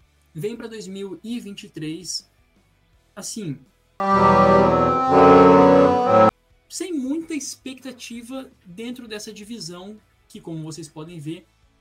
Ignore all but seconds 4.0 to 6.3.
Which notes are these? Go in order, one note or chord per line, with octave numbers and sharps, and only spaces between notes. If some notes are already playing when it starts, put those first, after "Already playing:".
Already playing: G3 G4
E2 B2 F#3
B3
C4
F#2 D3 F#3
C4
B3
A2 F#3 C4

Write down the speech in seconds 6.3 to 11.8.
sem muita expectativa dentro dessa divisão, que como vocês podem ver,